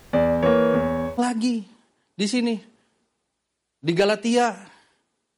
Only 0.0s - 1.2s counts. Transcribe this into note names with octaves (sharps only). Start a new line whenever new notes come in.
E2 D5
E3 A#3 C#5
E2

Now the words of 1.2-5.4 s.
lagi di sini. Di Galatia